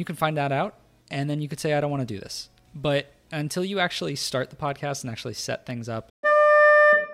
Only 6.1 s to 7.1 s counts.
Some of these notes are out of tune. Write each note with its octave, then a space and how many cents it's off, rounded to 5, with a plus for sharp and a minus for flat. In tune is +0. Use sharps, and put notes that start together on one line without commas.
D5 +30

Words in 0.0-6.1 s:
can find that out. And then you could say, I don't want to do this. But until you actually start the podcast and actually set things up